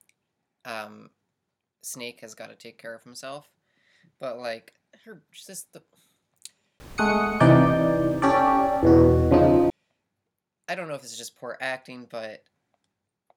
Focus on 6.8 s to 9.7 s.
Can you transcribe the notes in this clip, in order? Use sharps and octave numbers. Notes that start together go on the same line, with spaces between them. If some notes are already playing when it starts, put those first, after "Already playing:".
G#3 A3 F#5 D#6 C#7
C3 E3 D#4 D5 G6
C#4 G4 A4 D5
E2 B2 F#4
C#3 F3 D#4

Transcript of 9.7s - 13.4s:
I don't know if it's just poor acting, but